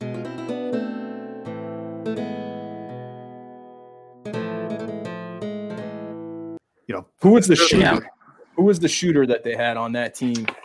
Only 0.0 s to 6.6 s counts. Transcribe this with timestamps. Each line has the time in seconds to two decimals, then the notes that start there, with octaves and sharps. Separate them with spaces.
0.01 B2 G#3
0.14 F4
0.25 C4 E4
0.38 E4
0.49 B3 D4
0.72 A3 C4
1.45 A2 E3
2.06 A3
2.16 G#3 B3
2.89 B2
4.25 G#3
4.33 A2 E3 F3 A3
4.70 G#3
4.79 A3
4.88 G#3
5.05 F3
5.42 G#3
5.70 F3
5.77 A2 E3 G#3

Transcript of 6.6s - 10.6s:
you know, Who was the shooter? Yeah. Who was the shooter that they had on that team?